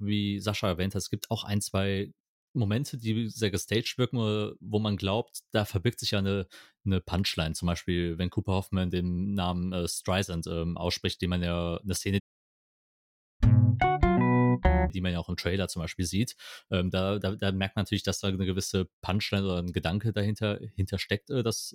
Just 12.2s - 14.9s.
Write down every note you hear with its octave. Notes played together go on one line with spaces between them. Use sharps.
G#2 B2
D3 F#4 F#5
F#3 F4
B2 B4
D2 F3 F#3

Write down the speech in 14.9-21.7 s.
die man ja auch im Trailer zum Beispiel sieht, ähm, da, da, da merkt man natürlich, dass da eine gewisse Punchline oder ein Gedanke dahinter hintersteckt, äh, das,